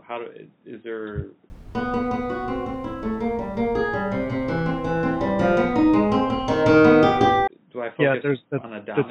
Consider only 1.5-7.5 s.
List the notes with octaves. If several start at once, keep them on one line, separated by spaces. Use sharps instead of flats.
B3
B3
B3
F#4
C4
C4
E4
A3
A#3
G3
A#3
G#4
G3
C3
C3
E3
C4
E3
C4
G3
F3
B3
D#4
G#3
C4
C4
D#3
D#3
B3
G4
G4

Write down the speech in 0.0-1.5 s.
How do, is there,